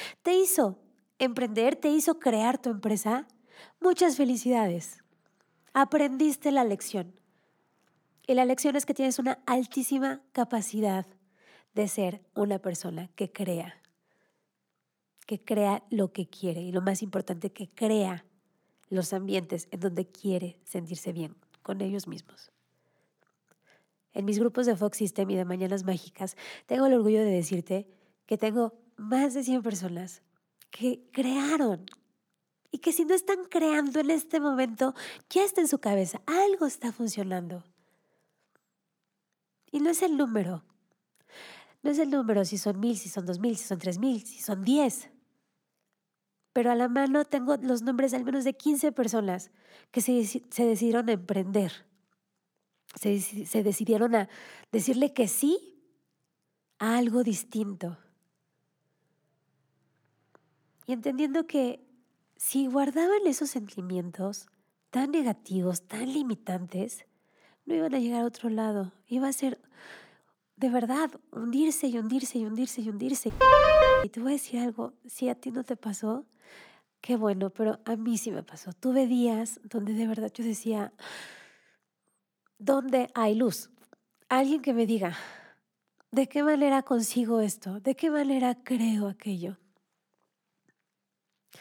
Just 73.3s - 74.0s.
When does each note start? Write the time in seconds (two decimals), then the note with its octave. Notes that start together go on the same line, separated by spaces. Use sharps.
73.41 C5
73.52 D5
73.64 D#5
73.82 C5